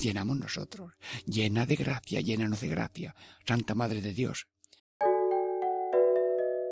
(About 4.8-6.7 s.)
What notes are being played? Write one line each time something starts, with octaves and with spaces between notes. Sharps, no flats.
F#4 A4 D5 G#5
G5
F#5
F#4 B4 D5 E5
E5
D#5